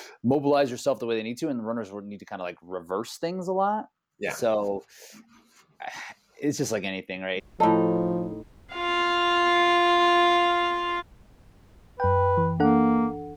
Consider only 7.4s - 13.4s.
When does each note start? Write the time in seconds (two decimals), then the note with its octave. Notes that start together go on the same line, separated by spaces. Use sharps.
7.60 A2 F3 D#4 A4
8.75 F4 F5
12.00 F#2 B4 G5
12.37 E3
12.60 A#3 D4 A4 F#5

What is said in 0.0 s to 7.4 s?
mobilize yourself the way they need to, and runners would need to kind of like reverse things a lot. Yeah. So it's just like anything, right?